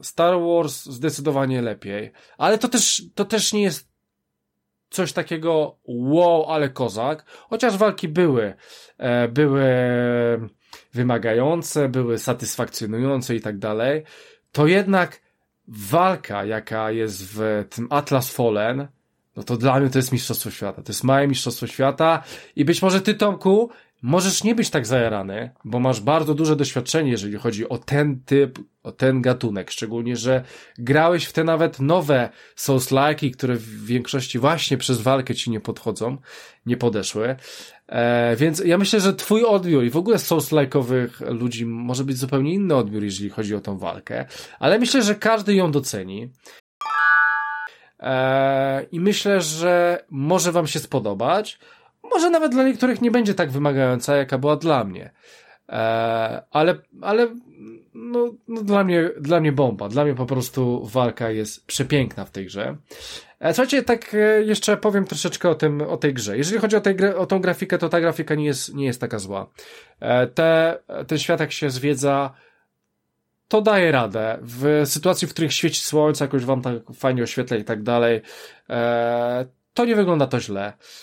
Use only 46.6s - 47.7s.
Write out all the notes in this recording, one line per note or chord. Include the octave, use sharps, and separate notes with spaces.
A5 D6 E6 F#6 G#6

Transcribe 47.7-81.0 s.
Eee, I myślę, że może Wam się spodobać. Może nawet dla niektórych nie będzie tak wymagająca, jaka była dla mnie. Eee, ale, ale, no, no dla mnie, dla mnie bomba. Dla mnie po prostu walka jest przepiękna w tej grze. Eee, słuchajcie, tak e, jeszcze powiem troszeczkę o tym, o tej grze. Jeżeli chodzi o, tej, o tą grafikę, to ta grafika nie jest, nie jest taka zła. Te, ten świat jak się zwiedza, to daje radę. W sytuacji, w których świeci słońce, jakoś wam tak fajnie oświetla i tak dalej, e, to nie wygląda to źle.